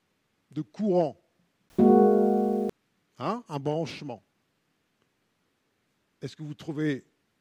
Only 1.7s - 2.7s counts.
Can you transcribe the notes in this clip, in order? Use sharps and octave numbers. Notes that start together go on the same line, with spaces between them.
G#3 A#3 F#4